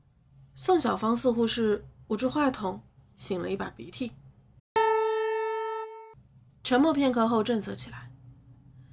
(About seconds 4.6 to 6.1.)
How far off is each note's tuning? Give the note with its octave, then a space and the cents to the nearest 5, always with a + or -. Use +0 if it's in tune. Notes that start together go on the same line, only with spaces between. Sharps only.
A4 -10 A5 +45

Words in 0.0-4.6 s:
宋小芳似乎是捂住话筒，擤了一把鼻涕，